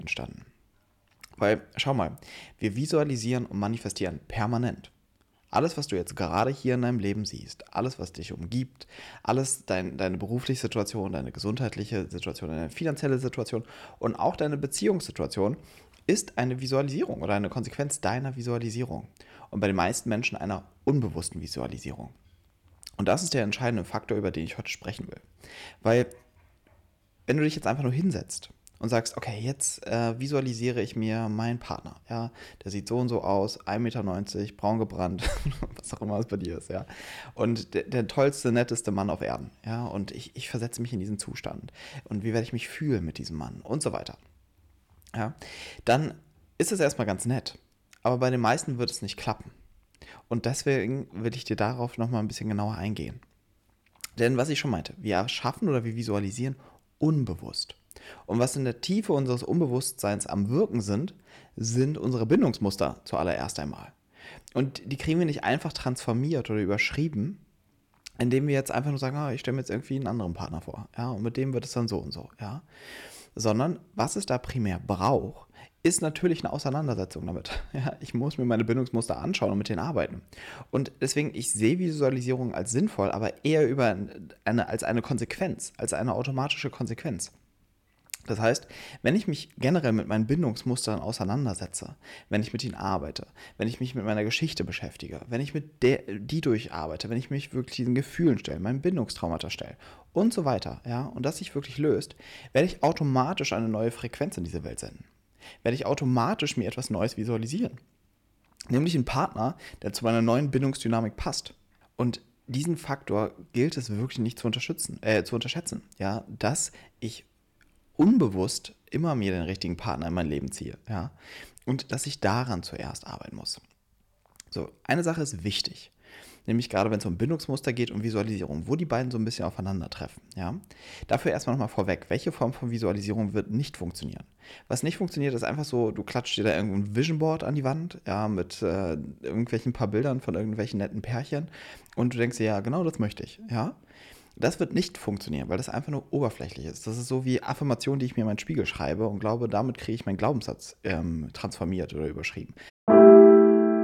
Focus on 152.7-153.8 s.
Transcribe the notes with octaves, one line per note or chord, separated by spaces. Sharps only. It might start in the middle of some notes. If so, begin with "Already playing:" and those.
A3 E4 G4